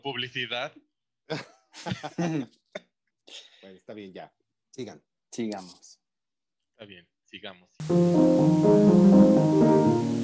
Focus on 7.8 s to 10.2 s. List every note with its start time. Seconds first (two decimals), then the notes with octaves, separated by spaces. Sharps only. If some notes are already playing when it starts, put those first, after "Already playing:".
Already playing: D#3
7.90 F3
8.14 C4 D#4
8.38 D#3 F3
8.63 G#3 D#4
8.76 G#3
8.87 F3 G3
9.04 G3
9.12 C4 D#4
9.19 G#3
9.36 D#3 D#4
9.53 G4
9.61 A#3 D#4
9.68 G4
9.85 A#2 F4
10.01 C#4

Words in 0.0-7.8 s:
publicidad. Bueno, está bien, ya. Sigan. Sigamos. Está bien, sigamos.